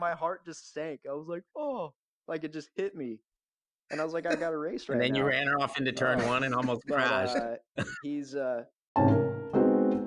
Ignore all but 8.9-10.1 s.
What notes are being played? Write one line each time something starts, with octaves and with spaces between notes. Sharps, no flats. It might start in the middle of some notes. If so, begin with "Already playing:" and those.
A1 G#2 C3 C#4 A5
A#4
G#3 B3 C4 D#4 F#4